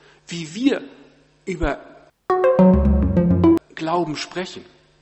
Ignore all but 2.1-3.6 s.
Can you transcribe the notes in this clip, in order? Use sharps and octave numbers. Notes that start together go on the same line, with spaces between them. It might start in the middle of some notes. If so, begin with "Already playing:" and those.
F#4
C5
F#3
C#2
C#2
F#2
F3
F#2
E4